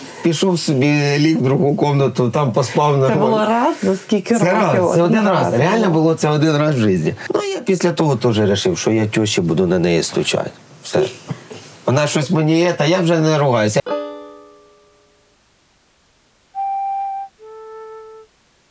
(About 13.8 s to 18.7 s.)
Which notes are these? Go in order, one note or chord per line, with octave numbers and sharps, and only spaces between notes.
D4 G#4 B4
G5
A4